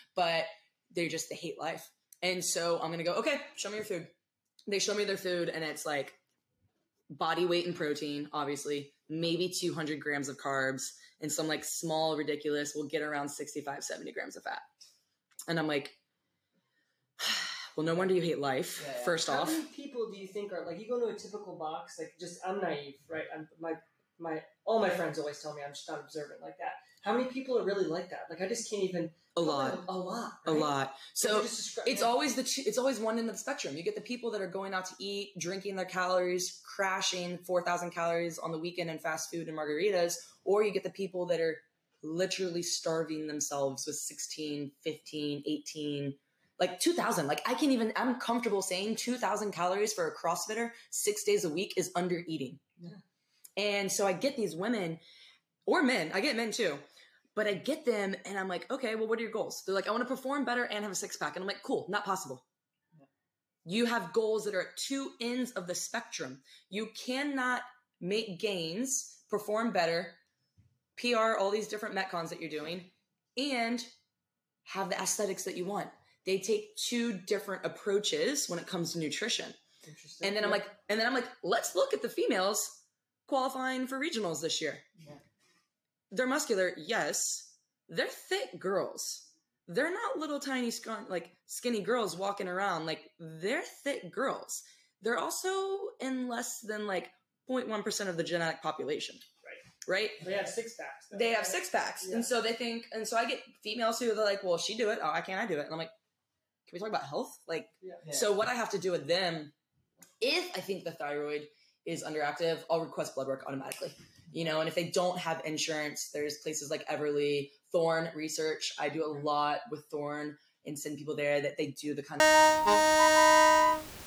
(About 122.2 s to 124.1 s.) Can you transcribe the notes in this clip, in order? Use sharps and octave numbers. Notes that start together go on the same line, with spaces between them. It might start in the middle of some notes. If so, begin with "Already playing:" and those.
Already playing: D#4
A#5
G#3 D#4
B5
A#5
B5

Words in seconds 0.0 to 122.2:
but they just, they hate life. And so I'm going to go, okay, show me your food. They show me their food, and it's like body weight and protein, obviously, maybe 200 grams of carbs, and some like small, ridiculous, will get around 65, 70 grams of fat. And I'm like, well, no wonder you hate life, Yeah, yeah. first How off. many people do you think are like you go to a typical box? Like, just I'm naive, right? I'm my my all my friends always tell me I'm just not observant like that. How many people are really like that? Like, I just can't even. A lot. A lot. A lot. So it's always the it's always one end of the spectrum. You get the people that are going out to eat, drinking their calories, crashing 4,000 calories on the weekend in fast food and margaritas, or you get the people that are literally starving themselves with 16, 15, 18, like 2,000. Like I can even, I'm comfortable saying 2,000 calories for a CrossFitter six days a week is under eating. Yeah. And so I get these women or men, I get men too, but I get them and I'm like, okay, well, what are your goals? They're like, I want to perform better and have a six pack. And I'm like, cool, not possible. Yeah. You have goals that are at two ends of the spectrum. You cannot make gains, perform better, PR, all these different Metcons that you're doing, and have the aesthetics that you want. They take two different approaches when it comes to nutrition. Interesting. And then I'm like, and then I'm like, let's look at the females qualifying for regionals this year. Yeah. They're muscular, yes. They're thick girls. They're not little tiny like skinny girls walking around. Like they're thick girls. They're also in less than like 0.1% of the genetic population. Right. Right? they have six packs. though, They have six packs. Yeah. And so they think, and so I get females who they're like, well, she do it. Oh, I can't I do it? And I'm like, can we talk about health? Like. Yeah. so what I have to do with them, if I think the thyroid is underactive, I'll request blood work automatically. You know, and if they don't have insurance, there's places like Everly, Thorne Research. I do a lot with Thorne and send people there that they do the kind